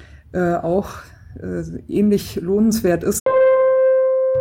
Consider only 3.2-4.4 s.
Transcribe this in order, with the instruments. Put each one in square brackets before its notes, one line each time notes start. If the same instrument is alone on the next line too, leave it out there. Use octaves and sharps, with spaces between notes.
[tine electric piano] C5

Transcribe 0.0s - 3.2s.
äh, auch äh, ähnlich lohnenswert ist.